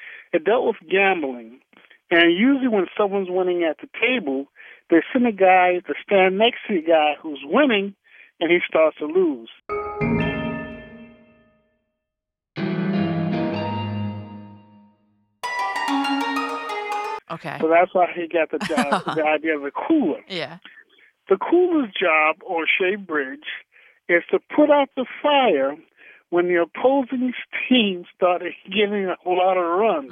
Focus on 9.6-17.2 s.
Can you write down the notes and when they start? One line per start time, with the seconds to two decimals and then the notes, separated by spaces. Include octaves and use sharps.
9.69 G#4 D#6 C#7
10.00 A1 A3 A#3 C7 D7
10.17 D#5 A6 E7 G7
12.57 E3 F#3 G3 A3
12.93 G2 E3 G#3 F4
13.32 A#3 E4 F4 A#4 B4 D#5
13.52 G#2 A5 A#5
15.43 B5
15.59 G4
15.76 A#5
15.88 C#4
16.04 F6
16.21 A#4
16.36 D#6
16.49 D#5
16.69 G#4
16.92 D#6
17.04 A4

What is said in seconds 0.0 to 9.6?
It dealt with gambling, and usually when someone's winning at the table, they send a guy to stand next to the guy who's winning, and he starts to lose.